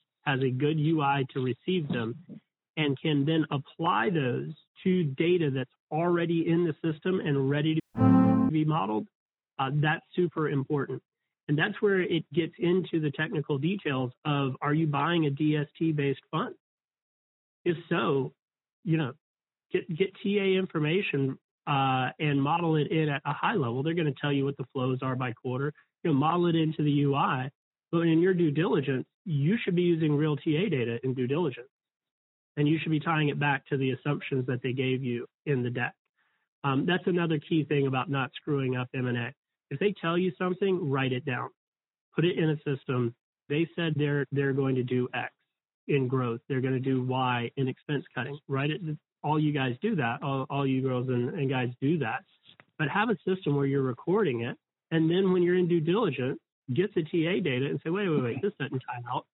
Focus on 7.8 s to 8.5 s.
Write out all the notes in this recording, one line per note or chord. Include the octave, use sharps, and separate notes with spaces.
A2 F#3 A3 C4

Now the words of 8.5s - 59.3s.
be modeled, uh, that's super important. And that's where it gets into the technical details of are you buying a DST based fund? If so, you know, get, get TA information uh, and model it in at a high level. They're going to tell you what the flows are by quarter. You know, model it into the UI. But in your due diligence, you should be using real TA data in due diligence. And you should be tying it back to the assumptions that they gave you in the deck. Um, that's another key thing about not screwing up M&A. If they tell you something, write it down. Put it in a system. They said they're they're going to do X in growth. They're going to do Y in expense cutting. right? it all you guys do that. All, all you girls and, and guys do that. But have a system where you're recording it. And then when you're in due diligence, get the TA data and say, wait, wait, wait, this doesn't time out.